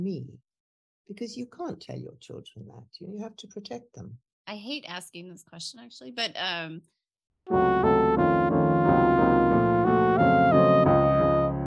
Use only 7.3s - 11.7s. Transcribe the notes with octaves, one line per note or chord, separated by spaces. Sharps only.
C#2 C3 F#3 A3 F#4
C#2 C3 F#3 A3 A4
F2 D#3 A3 C#4 F4
F2 D#3 A3 C#4 F4
C#2 C3 F#3 A#3 D#4
C#2 C3 F#3 A#3 D#4
A#2 F3 A3
A#2 F3 A3 F#4
F2 C#3 F#3 A3 C4 F5
F2 C#3 F#3 A3 C4 D#5
C#2 C#3 F3 D#5
C#2 C#3 F3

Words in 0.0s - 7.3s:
me because you can't tell your children that. You have to protect them. I hate asking this question actually, but um,